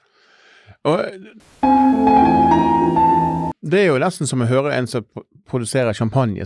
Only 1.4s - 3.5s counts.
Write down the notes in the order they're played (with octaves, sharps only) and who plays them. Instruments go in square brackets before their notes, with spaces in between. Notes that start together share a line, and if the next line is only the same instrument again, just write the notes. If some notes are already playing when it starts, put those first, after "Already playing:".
[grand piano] C4 G#5
A3
G#5
G5
E3 G#5
E3 A#5
E3
A5
E3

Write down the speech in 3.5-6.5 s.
Det er jo nesten som å høre en som pro- produserer champagne.